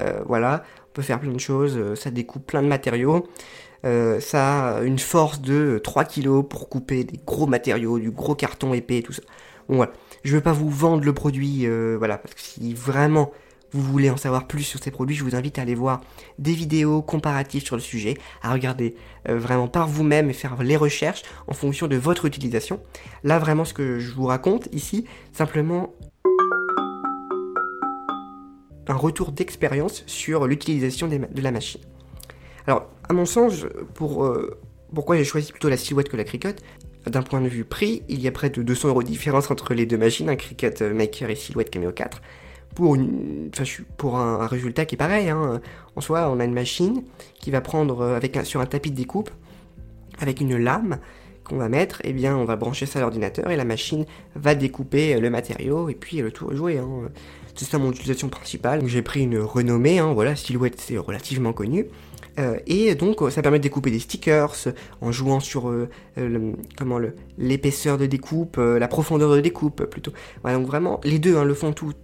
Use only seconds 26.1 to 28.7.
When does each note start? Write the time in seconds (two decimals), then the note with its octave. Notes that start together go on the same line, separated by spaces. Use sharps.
26.25 F#4
26.39 D6
26.52 B4
26.69 E6
26.77 C#4 D#6
27.04 C#4 E6
27.31 F#4 D#6
27.56 B4 E6
27.82 C#4 E6
28.09 C#4 D#6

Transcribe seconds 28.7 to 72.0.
un retour d'expérience sur l'utilisation de la machine. Alors, à mon sens, pour, euh, pourquoi j'ai choisi plutôt la silhouette que la Cricut D'un point de vue prix, il y a près de 200 euros de différence entre les deux machines, un Cricut Maker et Silhouette Cameo 4 pour, un, résultat qui est pareil. Hein. En soi, on a une machine qui va prendre euh, sur un tapis de découpe, avec une lame qu'on va mettre, et eh bien on va brancher ça à l'ordinateur et la machine va découper euh, le matériau et puis le tour est joué. C'est ça mon utilisation principale. J'ai pris une renommée, hein, voilà, Silhouette c'est relativement connu. Euh, et donc ça permet de découper des stickers en jouant sur euh, comment l'épaisseur de découpe, euh, la profondeur de découpe plutôt. Voilà, donc vraiment les deux hein, le font tout.